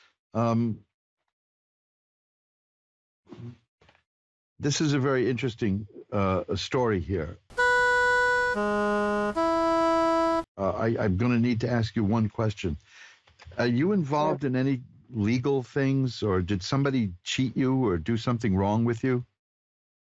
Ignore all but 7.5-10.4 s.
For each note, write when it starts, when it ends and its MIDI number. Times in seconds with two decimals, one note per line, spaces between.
7.58 8.53 71
8.55 9.30 56
9.36 10.39 64